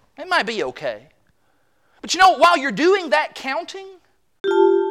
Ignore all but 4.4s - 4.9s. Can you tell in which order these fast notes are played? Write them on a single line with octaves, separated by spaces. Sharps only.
G4 F4 A5